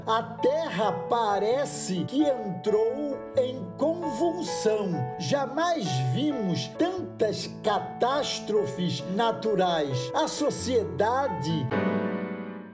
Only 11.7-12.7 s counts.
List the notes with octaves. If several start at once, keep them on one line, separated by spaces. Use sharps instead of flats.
G#2 F#3 G3 A3 B3 D4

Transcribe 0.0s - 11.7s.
A terra parece que entrou em convulsão. Jamais vimos tantas catástrofes naturais. A sociedade